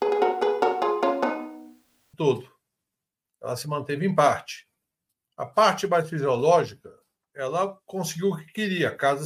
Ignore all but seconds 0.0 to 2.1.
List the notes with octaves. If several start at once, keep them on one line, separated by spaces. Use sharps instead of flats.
G#4 B4
G#4
F#4 A#4
G#4 B4
F#4 A#4
F4 G#4
C#4 F4
B3 D#4